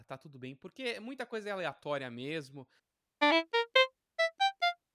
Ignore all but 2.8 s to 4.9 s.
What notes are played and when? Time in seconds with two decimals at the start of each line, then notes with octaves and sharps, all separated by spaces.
3.21 D4
3.31 E4
3.54 A#4
3.75 C5
4.19 E5
4.40 G5
4.62 F5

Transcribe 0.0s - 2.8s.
Tá tudo bem. Porque muita coisa é aleatória mesmo.